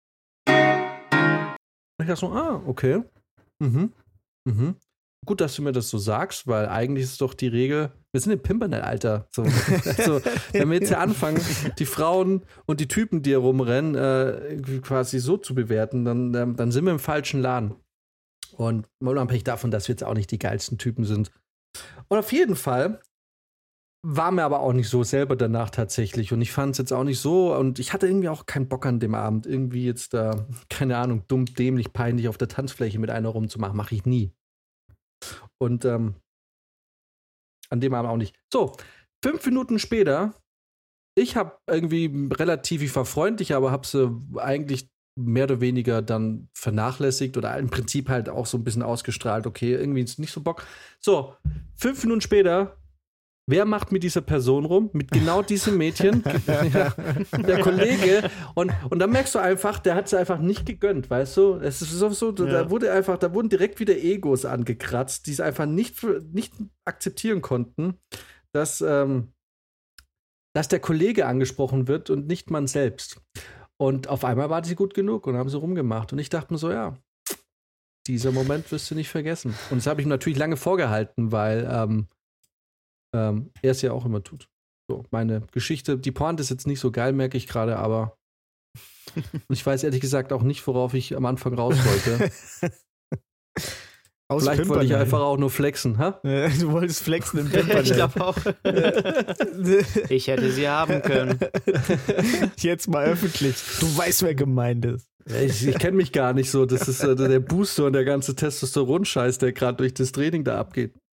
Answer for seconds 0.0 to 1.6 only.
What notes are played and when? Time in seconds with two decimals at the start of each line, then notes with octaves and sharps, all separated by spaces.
0.47 C#3 G#3 D#4 F#4
1.12 D#3 G#3 C#4 F4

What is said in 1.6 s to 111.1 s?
Und ich dachte so, ah, okay. Mhm. Mhm. Gut, dass du mir das so sagst, weil eigentlich ist doch die Regel, wir sind im Pimpernel-Alter. So, also, wenn wir jetzt ja anfangen, die Frauen und die Typen, die hier rumrennen, äh, quasi so zu bewerten, dann, ähm, dann sind wir im falschen Laden. Und unabhängig davon, dass wir jetzt auch nicht die geilsten Typen sind. Und auf jeden Fall war mir aber auch nicht so selber danach tatsächlich. Und ich fand es jetzt auch nicht so. Und ich hatte irgendwie auch keinen Bock an dem Abend. Irgendwie jetzt da, keine Ahnung, dumm, dämlich, peinlich auf der Tanzfläche mit einer rumzumachen. Mache ich nie. Und ähm, an dem Abend auch nicht. So, fünf Minuten später, ich habe irgendwie relativ, ich war freundlich, aber habe sie eigentlich mehr oder weniger dann vernachlässigt oder im Prinzip halt auch so ein bisschen ausgestrahlt. Okay, irgendwie ist nicht so Bock. So, fünf Minuten später Wer macht mit dieser Person rum? Mit genau diesem Mädchen? ja, der Kollege. Und, und dann merkst du einfach, der hat es einfach nicht gegönnt, weißt du? Es ist so, so da Ja. wurde einfach, da wurden direkt wieder Egos angekratzt, die es einfach nicht, nicht akzeptieren konnten, dass, ähm, dass der Kollege angesprochen wird und nicht man selbst. Und auf einmal war sie gut genug und haben sie rumgemacht. Und ich dachte mir so, ja, dieser Moment wirst du nicht vergessen. Und das habe ich natürlich lange vorgehalten, weil ähm, ähm, er es ja auch immer tut. So, meine Geschichte, die Pointe ist jetzt nicht so geil, merke ich gerade, aber und ich weiß ehrlich gesagt auch nicht, worauf ich am Anfang raus wollte. Aus Vielleicht wollte ich einfach auch nur flexen, ha? Du wolltest flexen im ich Pimpernel. glaube auch. Ich hätte sie haben können. Jetzt mal öffentlich. Du weißt, wer gemeint ist. Ich, ich kenne mich gar nicht so. Das ist äh, der Booster und der ganze Testosteron-Scheiß, der gerade durch das Training da abgeht.